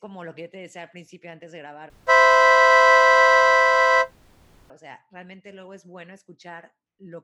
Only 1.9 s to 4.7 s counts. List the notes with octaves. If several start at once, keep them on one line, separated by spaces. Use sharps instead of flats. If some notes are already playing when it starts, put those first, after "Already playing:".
C5 E5 B5